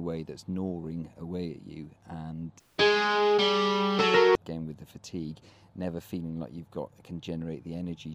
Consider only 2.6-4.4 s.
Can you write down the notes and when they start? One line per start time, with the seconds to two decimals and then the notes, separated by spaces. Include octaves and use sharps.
2.79 G#3 G#4
3.39 G3
3.98 F#3 A4
4.14 A#4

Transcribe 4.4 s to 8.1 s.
again with the fatigue, never feeling like you've got can generate the energy